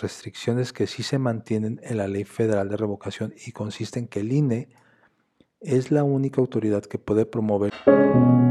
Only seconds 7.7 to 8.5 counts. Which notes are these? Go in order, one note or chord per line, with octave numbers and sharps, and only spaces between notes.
G#3 C#4
B2